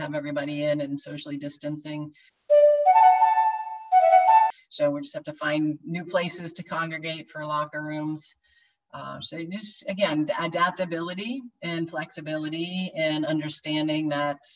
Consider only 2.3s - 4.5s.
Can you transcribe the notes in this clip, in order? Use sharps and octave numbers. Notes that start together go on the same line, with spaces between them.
D5
F#5
A5
F#5
A5
F#5
E5
F#5
A5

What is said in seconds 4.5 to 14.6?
So we just have to find new places to congregate for locker rooms. Uh, so just again, adaptability and flexibility and understanding that